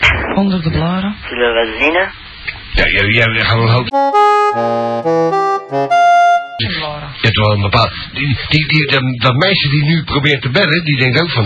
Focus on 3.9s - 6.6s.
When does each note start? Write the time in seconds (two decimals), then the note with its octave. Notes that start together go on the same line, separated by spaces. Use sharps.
3.93 C#4
4.14 G#4
4.54 A#2
5.05 E3
5.31 G4
5.71 C#3
5.91 F5